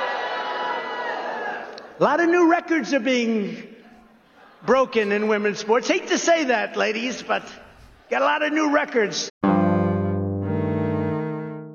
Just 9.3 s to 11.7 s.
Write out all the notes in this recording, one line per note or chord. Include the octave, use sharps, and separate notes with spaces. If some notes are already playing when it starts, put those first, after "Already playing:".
G2 F3
D#3 A3